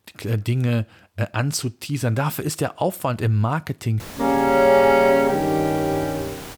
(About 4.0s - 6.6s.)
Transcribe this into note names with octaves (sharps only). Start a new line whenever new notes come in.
C#3 G3 A#3 C#4
G2 D#3 G3 C#4 G4